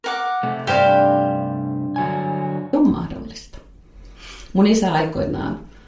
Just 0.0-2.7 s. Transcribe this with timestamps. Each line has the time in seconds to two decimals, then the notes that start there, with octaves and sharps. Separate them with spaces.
0.04 A#4 F#5 D6
0.43 C3 A3
0.67 G2 G4 C5 F5
1.96 D3 F#3 G#5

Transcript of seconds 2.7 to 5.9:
on mahdollista. Mun isä aikoinaan